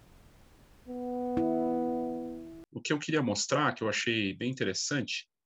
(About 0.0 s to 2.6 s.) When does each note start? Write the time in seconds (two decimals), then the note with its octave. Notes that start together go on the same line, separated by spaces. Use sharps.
0.88 B3
1.37 E4